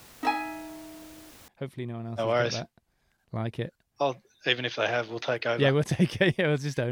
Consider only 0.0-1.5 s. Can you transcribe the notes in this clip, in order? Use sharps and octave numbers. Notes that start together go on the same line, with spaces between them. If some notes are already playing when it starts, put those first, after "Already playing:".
D#4 E5 G#5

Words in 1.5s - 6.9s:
Hopefully no one else no got that. Like it. I'll even if they have, we'll take over. Yeah, we'll take it. Yeah, we'll just own